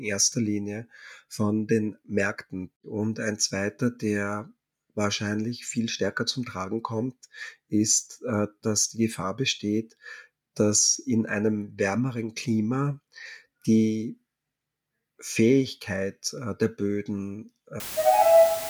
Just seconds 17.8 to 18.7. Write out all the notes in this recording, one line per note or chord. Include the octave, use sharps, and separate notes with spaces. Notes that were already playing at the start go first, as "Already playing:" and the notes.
D#5
F#5
G#5
E5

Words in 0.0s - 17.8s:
erster Linie von den Märkten. Und ein zweiter, der wahrscheinlich viel stärker zum Tragen kommt, ist, äh, dass die Gefahr besteht, dass in einem wärmeren Klima die Fähigkeit äh, der Böden,